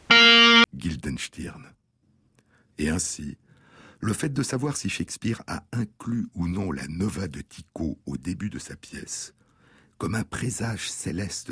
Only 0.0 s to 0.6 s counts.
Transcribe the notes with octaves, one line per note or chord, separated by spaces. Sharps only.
A#3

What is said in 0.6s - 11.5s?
Guildenstern. Et ainsi, le fait de savoir si Shakespeare a inclus ou non la nova de Tycho au début de sa pièce, comme un présage céleste